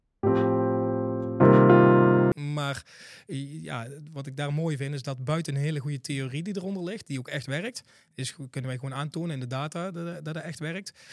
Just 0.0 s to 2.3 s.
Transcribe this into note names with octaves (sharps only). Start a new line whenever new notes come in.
A2 F3 C4 G4
C3 D#3 G3 A#3 F4
F4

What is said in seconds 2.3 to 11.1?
Maar eh, ja, wat ik daar mooi vind, is dat buiten een hele goede theorie die eronder ligt, die ook echt werkt, is, kunnen wij gewoon aantonen in de data dat dat echt werkt.